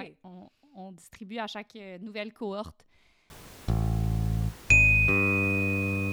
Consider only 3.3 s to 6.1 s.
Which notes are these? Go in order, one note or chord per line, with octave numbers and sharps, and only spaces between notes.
A1
G#1 D#7
G2